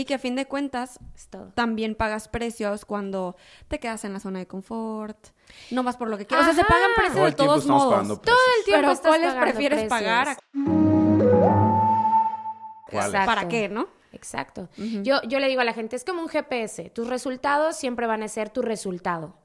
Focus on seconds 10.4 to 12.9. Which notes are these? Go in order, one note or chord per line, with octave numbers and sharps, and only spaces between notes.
C#4
F#2 A2 D#4 E4
G#2 B2
F#2 A2
G#2
G#2 B4 C#5
F#2
G#2 A5
A2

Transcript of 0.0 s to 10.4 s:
Y que a fin de cuentas Es todo. también pagas precios cuando te quedas en la zona de confort, no vas por lo que quieres. O sea, se Ajá. pagan precios Todo de el tiempo todos modos. pagando precios. Todo el tiempo Pero estás ¿cuáles prefieres precios.